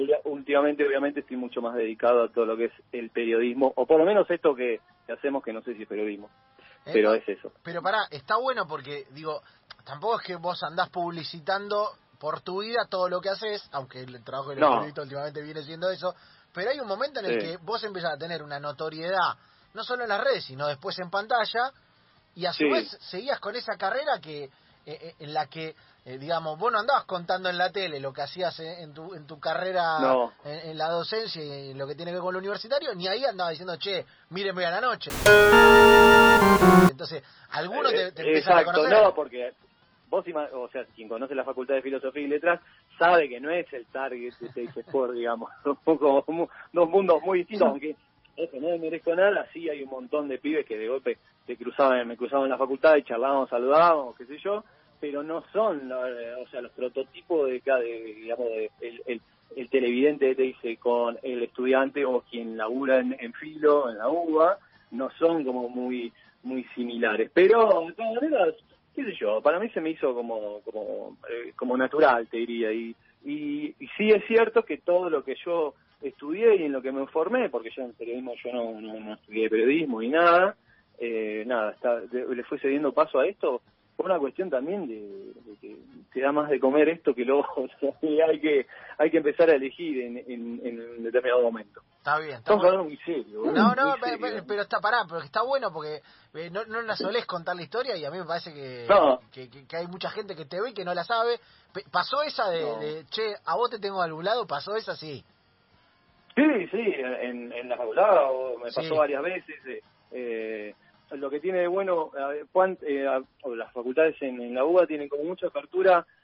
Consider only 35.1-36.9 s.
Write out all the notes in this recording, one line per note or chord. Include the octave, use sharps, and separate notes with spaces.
G#3
A#3 A5 F6
G3 C6
F3 F#3